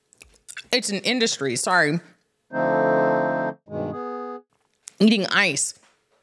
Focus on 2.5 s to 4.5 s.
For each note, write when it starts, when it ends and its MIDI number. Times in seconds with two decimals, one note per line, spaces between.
2.52 3.49 50
2.52 3.49 53
2.52 3.49 57
2.52 3.49 60
2.52 3.49 63
2.52 3.49 72
3.68 3.91 43
3.68 3.91 47
3.68 3.91 51
3.68 3.91 56
3.92 4.36 59
3.92 4.36 68